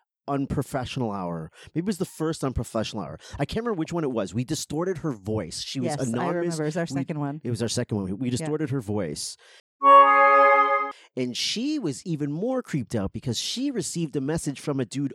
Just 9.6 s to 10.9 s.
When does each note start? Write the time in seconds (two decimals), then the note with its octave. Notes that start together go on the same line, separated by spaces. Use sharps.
9.81 C#4 G#4 C#5 A#5 C#6
10.05 C6 D#6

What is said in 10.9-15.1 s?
And she was even more creeped out because she received a message from a dude